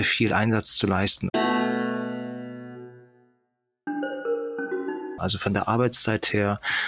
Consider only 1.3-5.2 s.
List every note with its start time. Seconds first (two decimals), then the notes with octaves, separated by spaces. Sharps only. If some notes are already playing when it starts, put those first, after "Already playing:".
1.34 B2 A3 A#5 B5
3.87 D4
4.03 C5
4.25 A#4
4.59 C#4
4.71 F#4
4.88 D#4